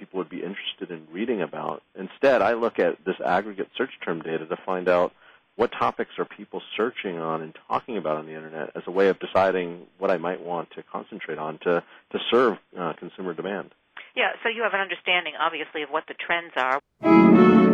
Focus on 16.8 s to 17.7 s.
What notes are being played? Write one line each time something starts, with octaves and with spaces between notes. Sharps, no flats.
D#2 C#3 F#3 A3 E4 G#4
F#4 A4